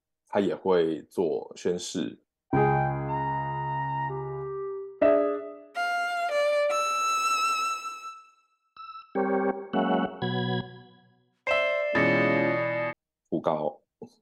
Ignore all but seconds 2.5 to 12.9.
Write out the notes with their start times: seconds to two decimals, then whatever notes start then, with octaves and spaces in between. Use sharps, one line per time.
2.53 C#2 G#4 G5
3.08 A#5
4.09 G4
5.01 D4 G#4 E5
5.76 F5
6.33 D5
6.71 E6
8.77 E6
9.15 G3 C4 G4 A#4 C#5
9.73 F#3 G#3 A#3 C#4 E5 F#5
10.22 B2 F#3 B5 G#6
11.47 C5 D5 E5 C7 E7 G7
11.95 B2 E3 G#3 C#4 F4 A6 A#6 C#7